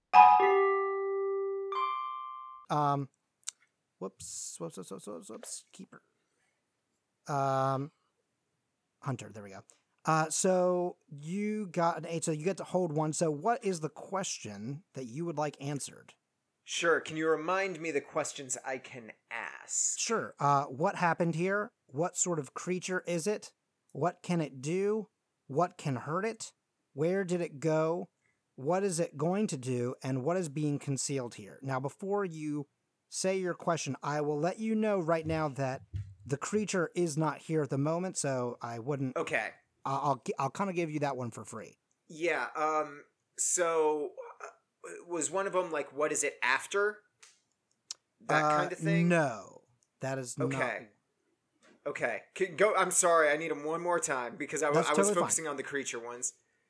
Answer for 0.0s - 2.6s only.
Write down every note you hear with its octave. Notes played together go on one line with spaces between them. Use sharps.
F#5 G#5 B5 D#6
G4 B6
C6 D6